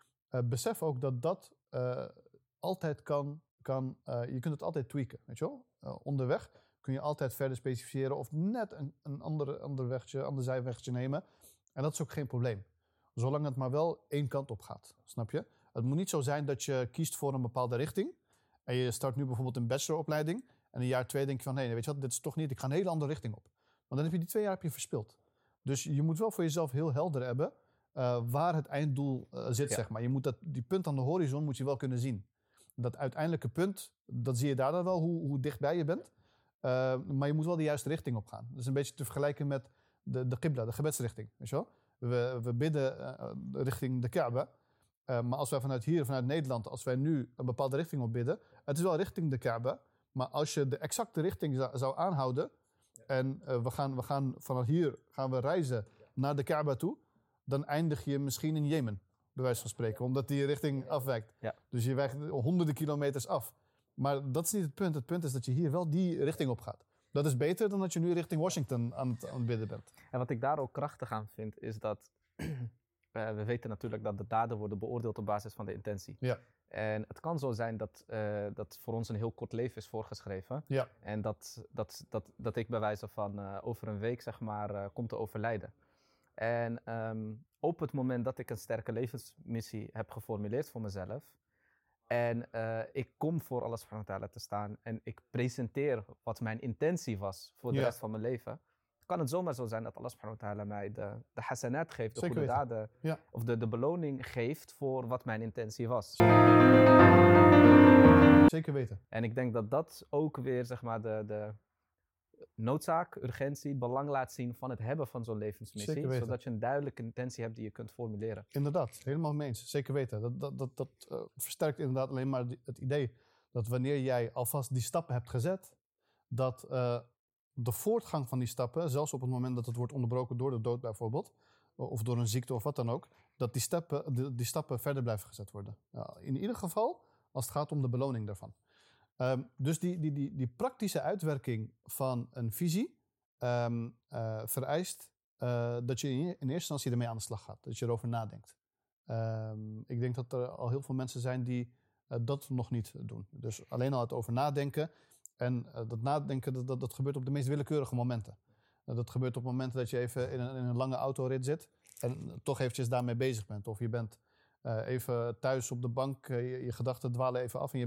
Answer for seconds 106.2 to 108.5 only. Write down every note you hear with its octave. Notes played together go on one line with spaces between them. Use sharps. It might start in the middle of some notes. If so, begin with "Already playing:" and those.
Already playing: A2 F3 F4 A#4
D#4
D#4
C4
C4
D#4
G2 F3 F4
F4
D#4
D4
A#3
C4
C4
F2 D#3 A#3
D4